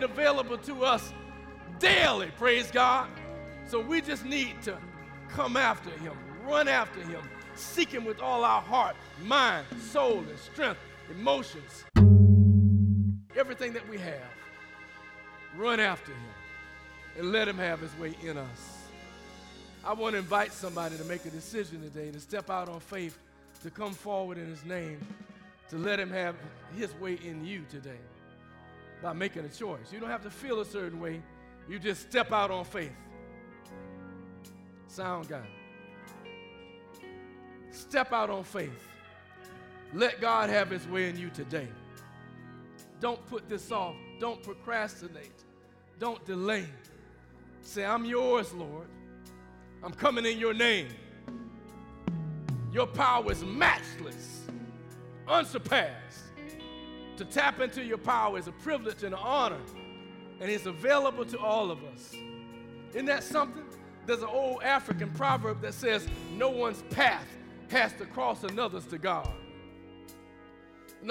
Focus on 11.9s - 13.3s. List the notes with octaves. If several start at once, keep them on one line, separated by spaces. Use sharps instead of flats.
G2 G#3